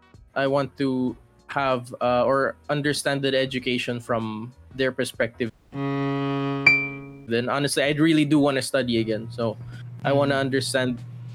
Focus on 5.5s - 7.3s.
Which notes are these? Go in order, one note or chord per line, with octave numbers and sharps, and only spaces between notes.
C#3
D7